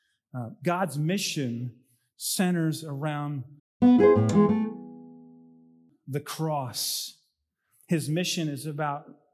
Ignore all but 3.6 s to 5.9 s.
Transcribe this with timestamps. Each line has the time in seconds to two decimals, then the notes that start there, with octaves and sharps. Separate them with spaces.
3.82 B3
3.98 E4 G#4 C5
4.15 A2
4.32 E3 G#3
4.49 A3